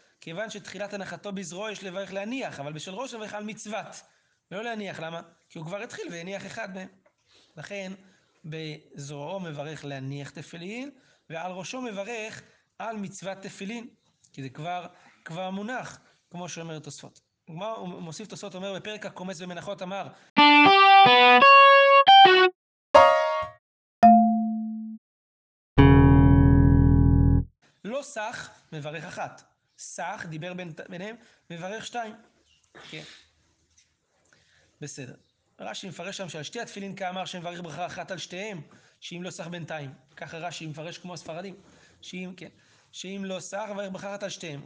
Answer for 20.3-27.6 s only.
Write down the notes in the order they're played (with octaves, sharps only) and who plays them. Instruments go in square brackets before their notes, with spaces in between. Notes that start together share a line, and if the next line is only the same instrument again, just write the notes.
[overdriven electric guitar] D4
G4
B3
C#5
G5
F#4
[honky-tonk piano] C#5 D#5 F5 A#5 C#6
[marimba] A3 F5
[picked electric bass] E1 C#3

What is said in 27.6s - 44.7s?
לא סך, מברך אחת. סך, דיבר בין, ביניהם, מברך שתיים. כן. בסדר. רש"י מפרש שם שעל שתי התפילין כאמר שמברך ברכה אחת על שתיהם, שאם לא סך בינתיים. ככה רש"י מפרש כמו הספרדים, שאם, כן, שאם לא סך, מברך ברכה אחת על שתיהם.